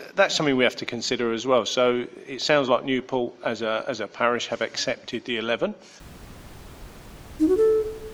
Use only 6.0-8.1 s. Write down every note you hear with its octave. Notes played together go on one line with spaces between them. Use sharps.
D#4
F#4
A4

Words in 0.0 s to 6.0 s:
that's something we have to consider as well. So it sounds like Newport, as a, as a parish, have accepted the 11